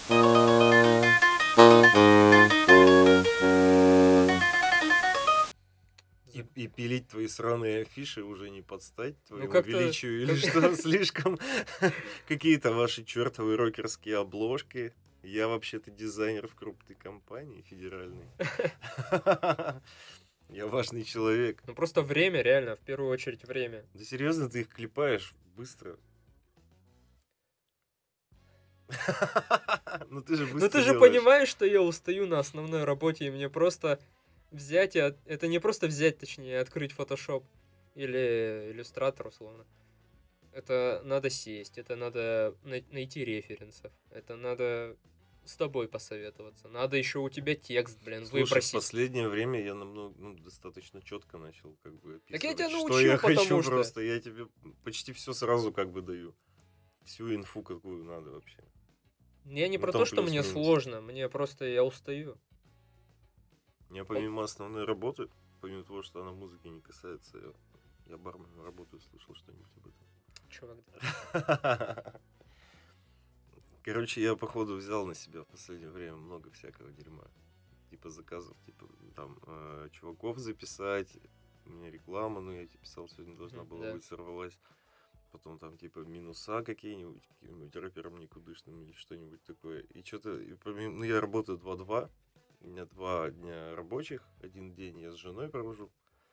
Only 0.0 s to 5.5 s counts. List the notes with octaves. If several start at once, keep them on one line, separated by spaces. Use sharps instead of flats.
A#2 D#5
C#5
D#5
C#5
D#5
F4
D#4
F4
F4
D#4
A#2 D#4
D#4
F4
G#2 D#4
F4
D#4
F#2 F4
C#5
A#4
A#4
F#2
F#4
F4
F4
F#4
F4
D#4
F4
F#4
C#5
D#5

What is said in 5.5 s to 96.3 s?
И, и пилить твои сраные афиши уже не подстать твоему Ну, величию или что, слишком какие-то ваши чертовые рокерские обложки. Я вообще-то дизайнер в крупной компании федеральной. Я важный человек. Ну, просто время, реально, в первую очередь время. Да серьезно, ты их клепаешь быстро. Ну ты же Ну, ты же понимаешь, что я устаю на основной работе, и мне просто взять Это не просто взять, точнее, открыть Photoshop или иллюстратор, условно. Это надо сесть, это надо най- найти референсов, это надо с тобой посоветоваться. Надо еще у тебя текст, блин, Слушай, в выбросить. последнее время я намного, ну, достаточно четко начал как бы Так я описывать, тебя что научил, я хочу что- просто. Я тебе почти все сразу как бы даю. Всю инфу, какую надо вообще. Я не ну, про то, что мне сложно, мне просто я устаю. Я помимо основной работы, помимо того, что она музыки не касается, я, я барменом работаю, слышал что-нибудь об этом. Чувак, да. Короче, я, походу, взял на себя в последнее время много всякого дерьма. Типа заказов, типа там э, чуваков записать, у меня реклама, ну я тебе писал, сегодня должна была да. быть, сорвалась. Потом там типа минуса какие-нибудь, каким-нибудь рэпером никудышным или что-нибудь такое. И что-то, помимо- ну я работаю 2-2, у меня два дня рабочих, один день я с женой провожу,